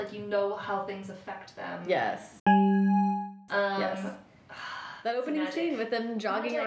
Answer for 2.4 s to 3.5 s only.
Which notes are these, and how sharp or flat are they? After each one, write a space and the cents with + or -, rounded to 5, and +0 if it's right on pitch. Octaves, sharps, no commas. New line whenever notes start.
G3 +0 G#5 +0